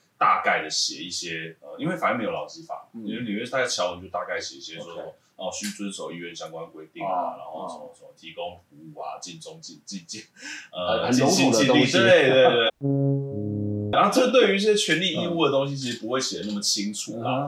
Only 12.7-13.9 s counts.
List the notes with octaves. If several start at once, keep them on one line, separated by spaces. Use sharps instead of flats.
C#3
G#2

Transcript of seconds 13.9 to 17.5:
然后这对于一些权利义务的东西，其实不会写的那么清楚啊。